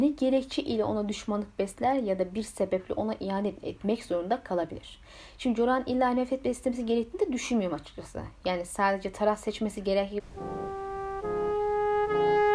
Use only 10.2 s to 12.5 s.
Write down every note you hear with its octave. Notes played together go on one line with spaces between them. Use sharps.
G#1 G2 D3 F3 G4
G#1 G#2 F3 G#4
F2 D3 F3 G#4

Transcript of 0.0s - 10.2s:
ne gerekçe ile ona düşmanlık besler ya da bir sebeple ona ihanet etmek zorunda kalabilir. Şimdi Joran illa nefret beslemesi gerektiğini de düşünmüyorum açıkçası. Yani sadece taraf seçmesi